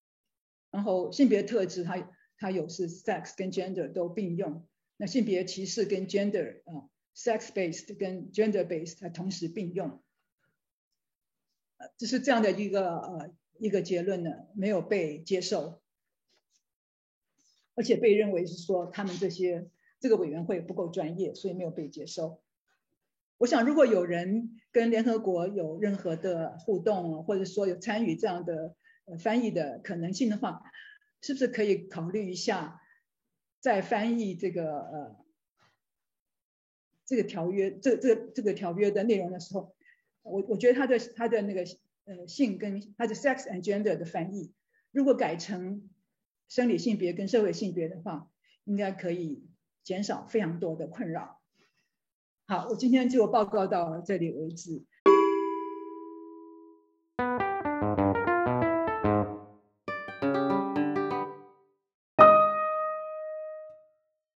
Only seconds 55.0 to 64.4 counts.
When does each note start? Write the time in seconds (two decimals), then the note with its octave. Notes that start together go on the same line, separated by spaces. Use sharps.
55.06 E4 G4 G#4 B5
57.19 B3
57.40 G4
57.65 D4
57.82 G#2
57.98 G2
58.15 A#4
58.27 F4
58.46 B2
58.62 E4
58.87 A4
59.04 G#2
59.88 D5
60.08 G5
60.22 C#3
60.34 G4
60.50 G3
60.76 D3
60.96 G4
61.11 B3
62.19 D#5 D#6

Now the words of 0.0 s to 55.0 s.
然后性别特质它它有是 sex 跟 gender 都并用。那性别歧视跟 gender 啊，sex-based 跟 gender-based 它同时并用，呃，就是这样的一个呃一个结论呢，没有被接受，而且被认为是说他们这些这个委员会不够专业，所以没有被接受。我想如果有人跟联合国有任何的互动，或者说有参与这样的翻译的可能性的话，是不是可以考虑一下？在翻译这个呃这个条约这这这个条约的内容的时候，我我觉得他的他的那个 呃性跟它的 sex and gender 的翻译，如果改成生理性别跟社会性别的话，应该可以减少非常多的困扰。好，我今天就报告到这里为止，